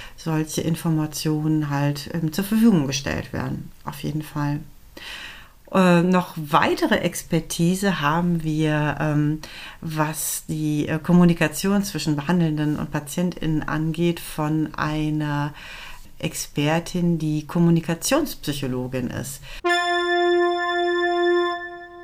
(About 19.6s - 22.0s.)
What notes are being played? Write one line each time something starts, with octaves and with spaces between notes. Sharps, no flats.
F4 A6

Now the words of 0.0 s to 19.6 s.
solche Informationen halt ähm, zur Verfügung gestellt werden. Auf jeden Fall. Äh, noch weitere Expertise haben wir, ähm, was die äh, Kommunikation zwischen Behandelnden und PatientInnen angeht, von einer Expertin, die Kommunikationspsychologin ist,